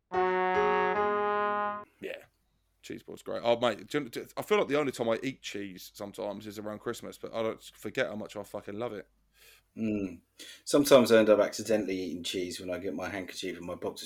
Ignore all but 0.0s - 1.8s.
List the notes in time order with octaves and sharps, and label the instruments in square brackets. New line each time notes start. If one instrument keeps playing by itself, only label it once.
[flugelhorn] F#3 [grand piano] F#4
[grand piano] G#4
[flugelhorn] G#3 [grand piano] G#4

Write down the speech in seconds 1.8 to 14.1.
yeah, cheese board's great. Oh, mate, do you know- I feel like the only time I eat cheese sometimes is around Christmas, but I don't forget how much I fucking love it. Mm. Sometimes I end up accidentally eating cheese when I get my handkerchief and my boxer